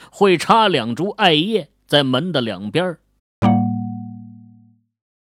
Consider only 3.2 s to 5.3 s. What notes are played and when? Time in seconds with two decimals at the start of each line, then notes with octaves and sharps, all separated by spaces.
3.42 A2 G3 A#3 F#5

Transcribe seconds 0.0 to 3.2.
会插两株艾叶在门的两边，